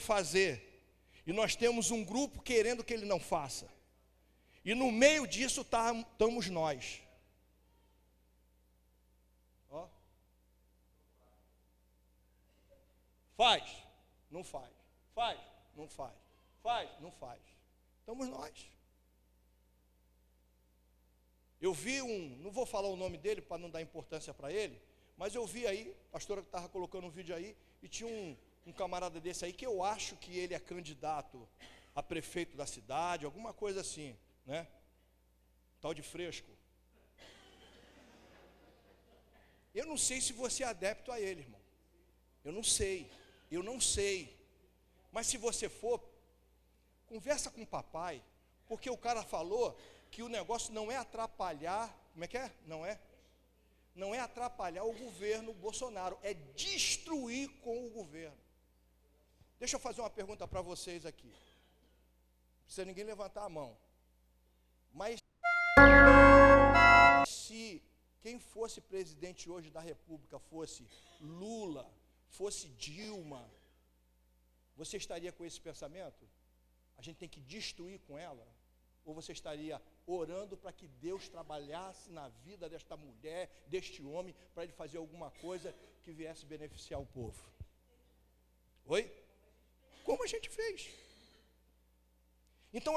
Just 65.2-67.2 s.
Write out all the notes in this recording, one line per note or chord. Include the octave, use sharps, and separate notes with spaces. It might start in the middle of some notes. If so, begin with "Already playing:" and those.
F5
G1 C#4
C5 C#5
F5 B5 E6